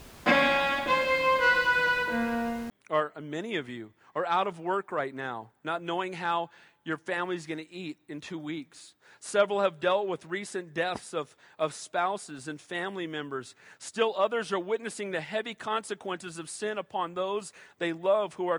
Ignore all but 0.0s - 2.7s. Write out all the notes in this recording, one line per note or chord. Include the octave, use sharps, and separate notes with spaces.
C#4
C5
B4
A#3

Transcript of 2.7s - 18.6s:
or many of you, are out of work right now, not knowing how your family's going to eat in two weeks. Several have dealt with recent deaths of, of spouses and family members. Still, others are witnessing the heavy consequences of sin upon those they love who are